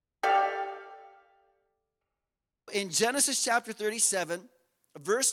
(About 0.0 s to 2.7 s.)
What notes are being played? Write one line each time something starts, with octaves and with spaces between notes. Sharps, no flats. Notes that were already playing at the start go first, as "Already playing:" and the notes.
G4 A4 D5 F5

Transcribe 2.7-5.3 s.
in Genesis chapter 37, verse